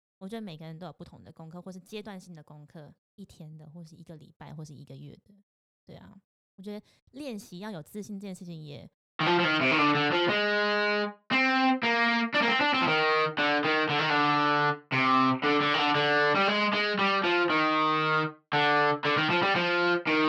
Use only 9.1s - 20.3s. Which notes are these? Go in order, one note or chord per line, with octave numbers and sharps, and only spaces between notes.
D#3
F3
F3
D#3
C3
D#3
D3
D3
F3
G#3
C4
A#3
D4
A#3
C4
D4
C4
F3
D#3
D3
D#3
D3
D#3
D3
C3
D3
D3
D#3
D3
D3
G3
G#3
G#3
G3
F3
D#3
D3
D3
D#3
F3
G3
F3
D#3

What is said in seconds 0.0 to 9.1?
我觉得每个人都有不同的功课，或是阶段性的功课，一天的，或是一个礼拜，或是一个月的。对啊，我觉得练习要有自信这件事情也